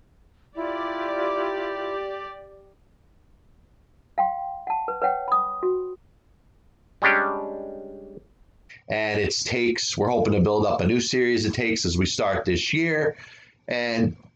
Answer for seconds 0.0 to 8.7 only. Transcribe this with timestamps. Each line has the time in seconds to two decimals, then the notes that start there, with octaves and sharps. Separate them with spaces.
0.57 E4 F4 G4 D5
4.18 F5 G5 C6
4.67 F#5 A5
4.88 B4
5.02 B4 C#5 F#5 G5
5.28 B5 D#6
5.63 F#4
7.02 G3 G#3 C#4 D4 G4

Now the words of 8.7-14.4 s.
and its takes. We're hoping to build up a new series of takes as we start this year. And